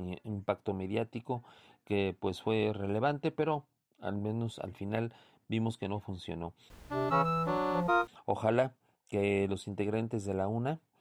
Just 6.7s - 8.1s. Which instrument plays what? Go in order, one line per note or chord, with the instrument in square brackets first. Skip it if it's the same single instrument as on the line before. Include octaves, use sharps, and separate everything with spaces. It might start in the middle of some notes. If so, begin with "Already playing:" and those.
[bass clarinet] C3 [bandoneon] D4
[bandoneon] C#3 C#4 E6 [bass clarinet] E3
[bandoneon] E6
F#3 D4
[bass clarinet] F3
[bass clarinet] F4 [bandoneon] A#4 D#6